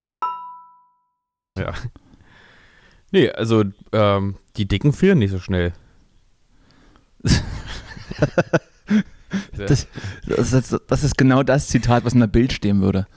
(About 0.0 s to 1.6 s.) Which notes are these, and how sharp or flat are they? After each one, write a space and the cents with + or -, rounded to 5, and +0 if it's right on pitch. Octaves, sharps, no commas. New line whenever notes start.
B5 +0 E6 +0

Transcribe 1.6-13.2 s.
ja. Nee, also ähm, die Dicken frieren nicht so schnell. Das, das, ist, das ist genau das Zitat, was in der Bild stehen würde.